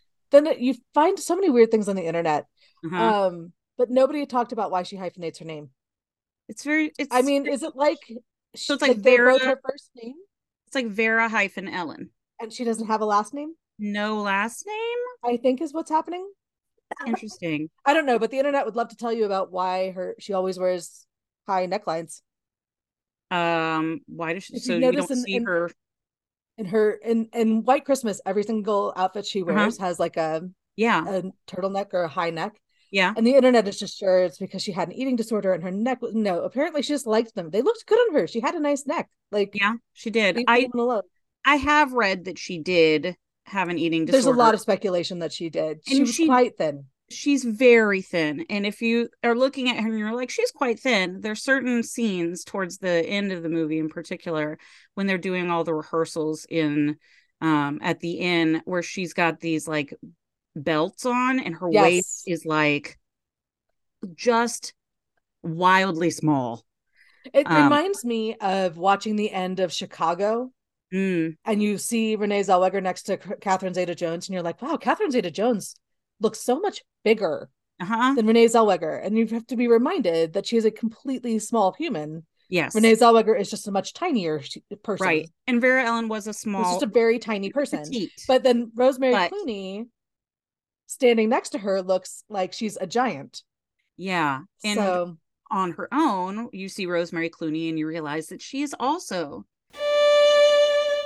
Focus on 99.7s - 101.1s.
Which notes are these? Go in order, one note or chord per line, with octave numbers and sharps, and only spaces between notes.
D5